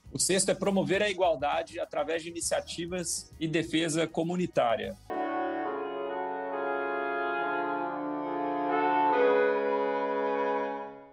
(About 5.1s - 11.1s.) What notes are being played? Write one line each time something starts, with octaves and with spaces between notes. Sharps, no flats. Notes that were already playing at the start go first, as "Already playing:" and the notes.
Already playing: A2 F#3 A3 D4 F#4
C#3 F#3 A3 F4 G#4
F#4 A4
F4 G#4
D3 F3 A3
D4 F#4
F4 G#4
F#4 A4
C#3 G#3 G#4 B4
G#4 B4